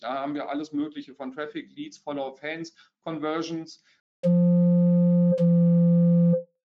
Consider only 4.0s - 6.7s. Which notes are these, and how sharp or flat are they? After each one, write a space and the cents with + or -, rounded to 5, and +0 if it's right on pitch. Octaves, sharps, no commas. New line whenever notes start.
F3 +5
F3 -30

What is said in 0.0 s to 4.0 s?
Da haben wir alles Mögliche von Traffic, Leads, Follow Fans, Conversions,